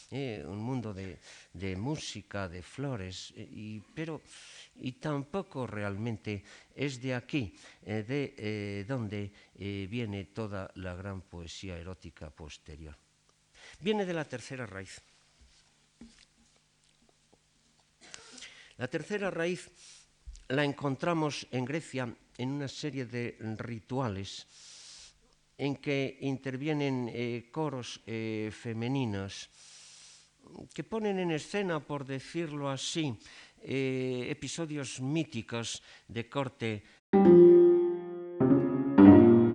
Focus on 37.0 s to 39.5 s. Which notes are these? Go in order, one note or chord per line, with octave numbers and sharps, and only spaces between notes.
G3
F3
C3
C#3
G2
G#2
A#2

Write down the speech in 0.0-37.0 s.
eh, un mundo de, música, de flores, eh, y, pero y tampoco realmente es de aquí, eh, de donde viene toda la gran poesía erótica posterior. Viene de la tercera raíz. La tercera raíz la encontramos en Grecia en una serie de rituales en que intervienen eh, coros eh, femeninos que ponen en escena, por decirlo así, eh, episodios míticos de corte